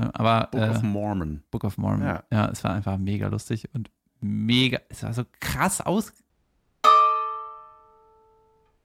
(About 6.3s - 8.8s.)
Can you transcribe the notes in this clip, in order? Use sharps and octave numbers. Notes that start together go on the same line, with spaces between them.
A4 D#5 D6 D#6